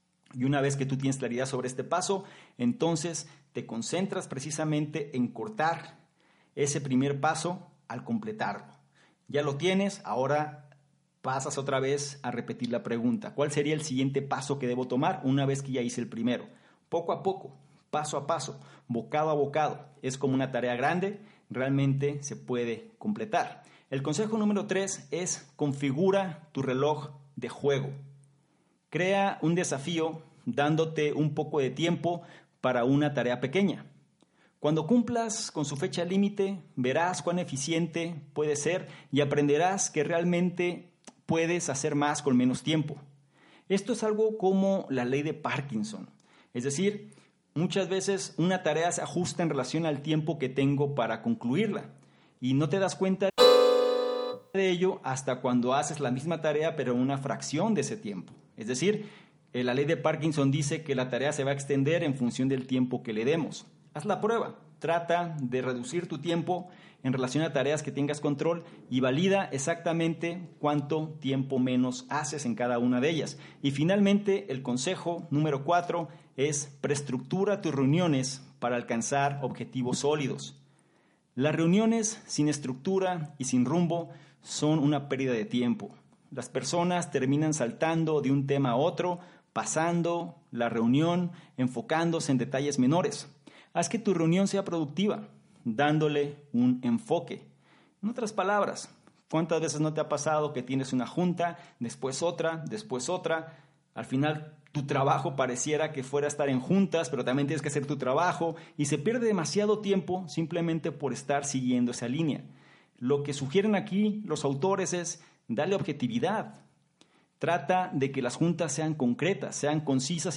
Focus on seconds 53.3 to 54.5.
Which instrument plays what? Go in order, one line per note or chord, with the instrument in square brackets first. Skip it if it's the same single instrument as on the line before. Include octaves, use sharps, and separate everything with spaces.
[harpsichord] B3 D4 G#4 A4 B4 C5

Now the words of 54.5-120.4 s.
de ello hasta cuando haces la misma tarea pero una fracción de ese tiempo. Es decir, la ley de Parkinson dice que la tarea se va a extender en función del tiempo que le demos. Haz la prueba. Trata de reducir tu tiempo en relación a tareas que tengas control y valida exactamente cuánto tiempo menos haces en cada una de ellas. Y finalmente, el consejo número cuatro es preestructura tus reuniones para alcanzar objetivos sólidos. Las reuniones sin estructura y sin rumbo son una pérdida de tiempo. Las personas terminan saltando de un tema a otro pasando la reunión, enfocándose en detalles menores. Haz que tu reunión sea productiva, dándole un enfoque. En otras palabras, ¿cuántas veces no te ha pasado que tienes una junta, después otra, después otra? Al final tu trabajo pareciera que fuera estar en juntas, pero también tienes que hacer tu trabajo y se pierde demasiado tiempo simplemente por estar siguiendo esa línea. Lo que sugieren aquí los autores es darle objetividad, Trata de que las juntas sean concretas, sean concisas